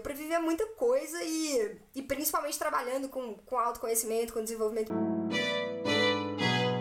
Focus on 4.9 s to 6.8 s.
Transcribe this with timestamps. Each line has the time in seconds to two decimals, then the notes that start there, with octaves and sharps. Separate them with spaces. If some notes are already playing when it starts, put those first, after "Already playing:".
Already playing: G#2 F#3 A3 E4
5.31 E3 B3 E4 B4 D5
5.85 G#2 G#3 D4 A4 B4 D5
6.39 B2 F#3 B3 G#4 B4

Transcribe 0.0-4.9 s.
para viver muita coisa e, e principalmente trabalhando com, com autoconhecimento, com desenvolvimento